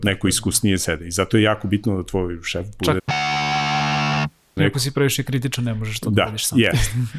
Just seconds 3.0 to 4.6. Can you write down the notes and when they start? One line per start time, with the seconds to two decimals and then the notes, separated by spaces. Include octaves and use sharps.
3.08 D2 F#5